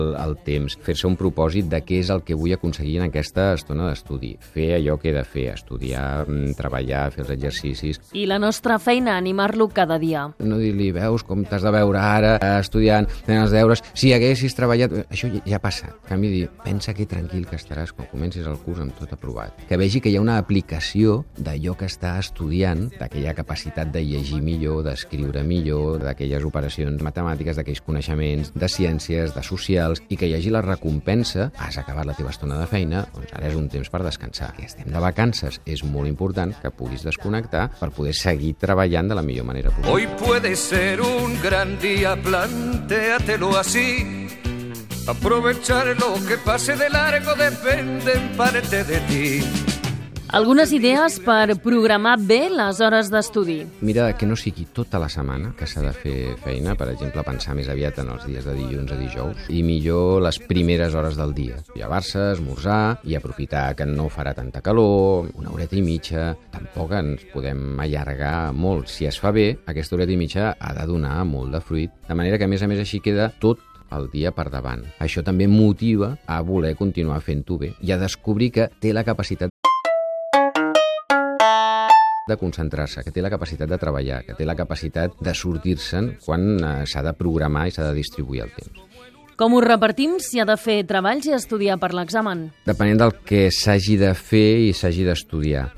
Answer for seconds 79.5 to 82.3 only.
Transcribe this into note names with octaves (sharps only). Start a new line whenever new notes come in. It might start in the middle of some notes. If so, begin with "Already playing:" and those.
C6
E5
C#4
D#3
D#5
C#4
A3
A5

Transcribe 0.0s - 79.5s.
el temps, fer-se un propòsit de què és el que vull aconseguir en aquesta estona d'estudi, fer allò que he de fer, estudiar, mm, treballar, fer els exercicis. I la nostra feina, animar-lo cada dia. No dir-li, veus com t'has de veure ara, estudiant, fent els deures, si haguessis treballat... això ja, ja ha passat. En canvi, dir, pensa que tranquil que estaràs quan comencis el curs amb tot aprovat. Que vegi que hi ha una aplicació d'allò que està estudiant, d'aquella capacitat de llegir millor, d'escriure millor, d'aquelles operacions matemàtiques, d'aquells coneixements de ciències, de socials, i que hi hagi la recompensa, has acabat la teva estona de feina, doncs ara és un temps per descansar. Que estem de vacances, és molt important que puguis desconnectar per poder seguir treballant de la millor manera possible. Hoy puede ser un gran día, plantéatelo así. Aprovechar lo que pase de largo depende en parte de ti. Algunes idees per programar bé les hores d'estudi. Mira que no sigui tota la setmana que s'ha de fer feina, per exemple, pensar més aviat en els dies de dilluns a dijous, i millor les primeres hores del dia. Llevar-se, esmorzar i aprofitar que no farà tanta calor, una horeta i mitja, tampoc ens podem allargar molt. Si es fa bé, aquesta horeta i mitja ha de donar molt de fruit, de manera que a més a més així queda tot el dia per davant. Això també motiva a voler continuar fent-ho bé i a descobrir que té la capacitat